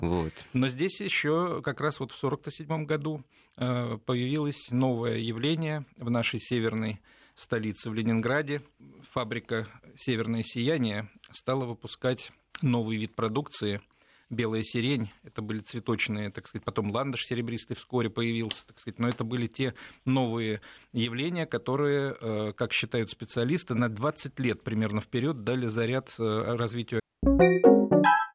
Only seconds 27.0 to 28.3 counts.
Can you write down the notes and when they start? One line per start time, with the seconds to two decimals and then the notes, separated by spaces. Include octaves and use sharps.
27.23 A#1 C#4
27.39 F3 F#4 A#6 D7
27.64 G#3 C4 C#4 F#4 A#4
27.91 D#3 F#3 D4
28.04 G#5 A5 B5 E6 G6 G#6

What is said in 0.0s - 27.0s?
Вот. Но здесь еще как раз вот в 47 году э, появилась появилось новое явление в нашей северной столице, в Ленинграде. Фабрика «Северное сияние» стала выпускать новый вид продукции– белая сирень, это были цветочные, так сказать, потом ландыш серебристый вскоре появился, так сказать, но это были те новые явления, которые, э, как считают специалисты, на 20 лет примерно вперед дали заряд э, развитию